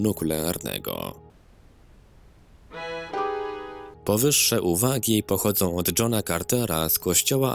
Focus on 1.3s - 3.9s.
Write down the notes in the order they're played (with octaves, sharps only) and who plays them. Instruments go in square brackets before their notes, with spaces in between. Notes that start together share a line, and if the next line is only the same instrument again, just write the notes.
[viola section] E3 B4 G#5
[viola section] D#4 G#4 B4 [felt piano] G4 D6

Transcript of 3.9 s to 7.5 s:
Powyższe uwagi pochodzą od Johna Cartera z Kościoła